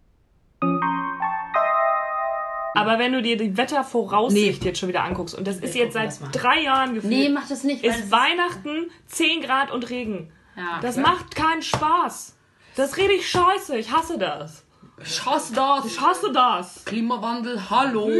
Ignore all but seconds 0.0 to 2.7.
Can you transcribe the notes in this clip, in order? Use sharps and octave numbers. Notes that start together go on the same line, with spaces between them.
F3 C#4 D#6
A#5 C6 C#6 G6
G5 A5 C#6
D#5 E5 G5 C6 D#6 A#6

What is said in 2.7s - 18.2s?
Aber wenn du dir die Wettervoraussicht Nee. jetzt schon wieder anguckst und das ist Wir jetzt seit drei Jahren gefühlt, Nee, mach das nicht. ist es- Weihnachten 10 Grad und Regen. Ja, Das klar. macht keinen Spaß. Das ist richtig scheiße. Ich hasse das. Ich hasse das. Ich hasse das. Klimawandel, hallo.